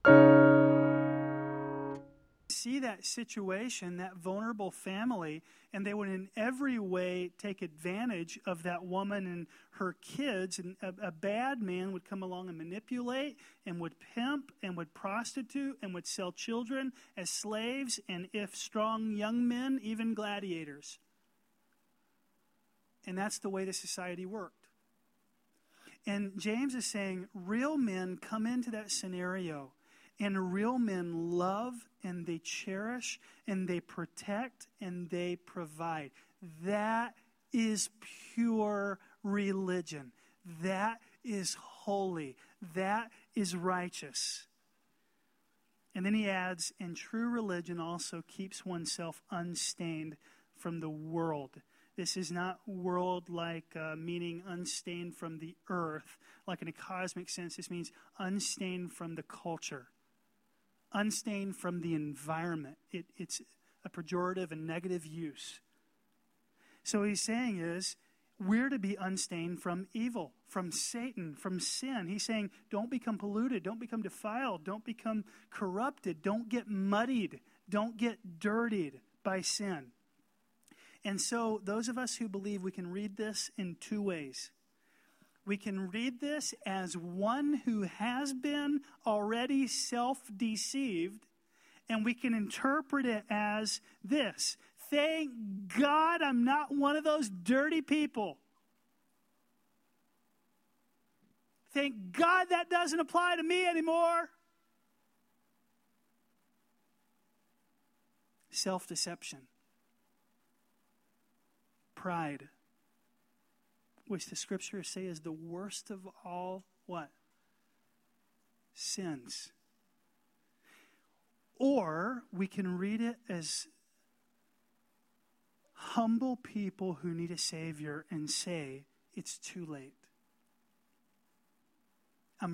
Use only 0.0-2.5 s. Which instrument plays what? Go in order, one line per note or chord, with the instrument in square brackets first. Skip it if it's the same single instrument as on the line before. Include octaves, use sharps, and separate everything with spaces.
[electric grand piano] C#3 D#4 C#5 F6